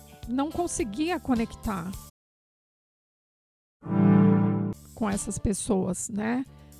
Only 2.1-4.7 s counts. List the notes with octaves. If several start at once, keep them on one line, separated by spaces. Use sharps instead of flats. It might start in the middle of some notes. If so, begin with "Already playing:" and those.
A2 D3 E3 G3